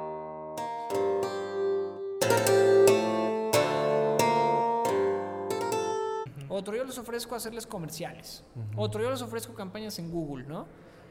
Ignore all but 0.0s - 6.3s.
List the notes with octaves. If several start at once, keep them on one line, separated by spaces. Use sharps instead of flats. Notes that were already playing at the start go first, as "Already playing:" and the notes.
Already playing: D#2 D#3
A#3
G2 F3
G4
A2 F3 A4
A#4
A4
G4
A3
D2 D3 F3 A3
A#3
G2 F3
A4
A#4
A4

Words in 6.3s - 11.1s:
Otro, yo les ofrezco hacerles comerciales. Otro, yo les ofrezco campañas en Google, ¿no?